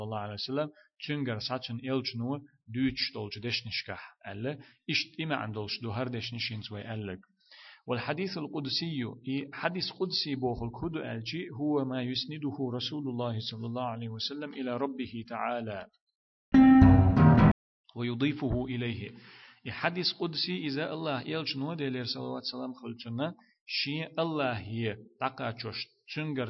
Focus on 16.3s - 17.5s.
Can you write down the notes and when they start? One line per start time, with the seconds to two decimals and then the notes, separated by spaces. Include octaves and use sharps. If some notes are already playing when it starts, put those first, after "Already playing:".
16.54 C4
16.81 F#2
17.16 A#2 D#3
17.37 D#1 G#2 E3 B3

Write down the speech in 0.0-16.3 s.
الله عليه وسلم تنجر ساتن إلجنو دوتش دولج دشنشكح ألا إشت إما عن دولش دو هر دشنشين زوي ألق والحديث القدسي حديث قدسي بوخ الكود ألجي هو ما يسنده رسول الله صلى الله عليه وسلم إلى ربه تعالى